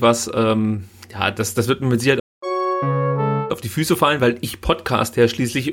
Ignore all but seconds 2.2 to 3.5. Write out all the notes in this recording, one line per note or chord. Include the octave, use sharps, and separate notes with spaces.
F#4 C#5 C#6
C#3 B4
G#3 A4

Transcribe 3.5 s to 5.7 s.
auf die Füße fallen, weil ich Podcast her schließlich